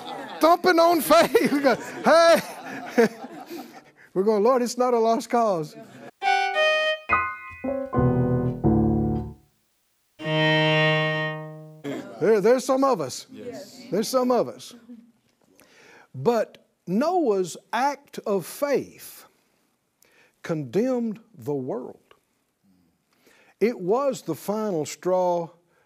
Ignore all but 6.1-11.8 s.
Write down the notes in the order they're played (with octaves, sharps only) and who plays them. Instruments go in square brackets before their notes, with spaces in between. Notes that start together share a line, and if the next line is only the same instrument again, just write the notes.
[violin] G4 F#5
D#5
[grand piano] C6 D#6 F#6 B6 C7 D#7
C4 C#5
E1 C3 B3 C6
A1 D2 A2 D3 E3
[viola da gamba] D#3 D#4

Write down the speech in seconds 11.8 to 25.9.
There, there's some of us. There's some of us. But Noah's act of faith condemned the world. It was the final straw